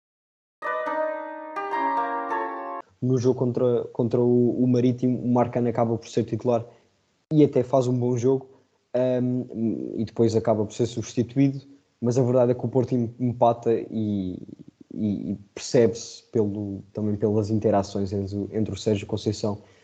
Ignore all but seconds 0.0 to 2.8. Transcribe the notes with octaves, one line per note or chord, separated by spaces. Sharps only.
B4 D5 D#5
D4 D#4
G4
C#4 E4 A#5 C6
A#3
F4 A4 C#5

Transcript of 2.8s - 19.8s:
No jogo contra, contra o, o Marítimo, o Marcano acaba por ser titular e até faz um bom jogo um, e depois acaba por ser substituído. Mas a verdade é que o Porto empata e, e, percebe-se pelo, também pelas interações entre, entre, o Sérgio Conceição